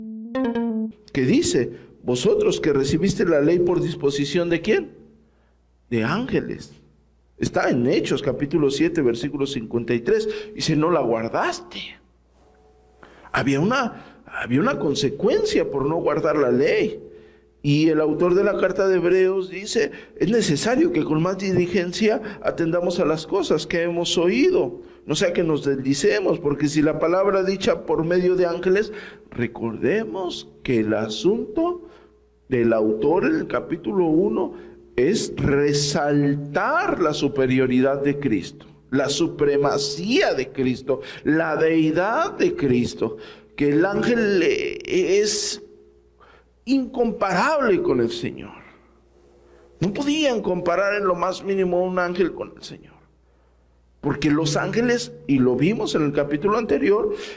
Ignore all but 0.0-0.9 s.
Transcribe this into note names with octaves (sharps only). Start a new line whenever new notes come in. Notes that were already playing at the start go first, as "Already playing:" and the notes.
Already playing: A3
A#3
C4
A#3
A#3
A3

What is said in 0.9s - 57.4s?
que dice, vosotros que recibiste la ley por disposición de quién? De ángeles. Está en Hechos capítulo 7, versículo 53. Dice, no la guardaste. Había una, había una consecuencia por no guardar la ley. Y el autor de la carta de Hebreos dice, es necesario que con más diligencia atendamos a las cosas que hemos oído, no sea que nos deslicemos, porque si la palabra dicha por medio de ángeles, recordemos que el asunto del autor en el capítulo 1 es resaltar la superioridad de Cristo, la supremacía de Cristo, la deidad de Cristo, que el ángel es incomparable con el Señor. No podían comparar en lo más mínimo un ángel con el Señor. Porque los ángeles, y lo vimos en el capítulo anterior,